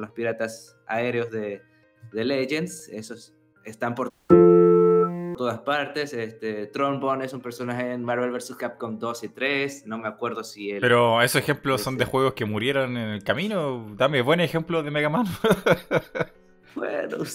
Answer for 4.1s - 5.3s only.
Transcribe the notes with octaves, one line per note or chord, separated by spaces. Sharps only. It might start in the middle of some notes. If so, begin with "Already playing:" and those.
F3 A4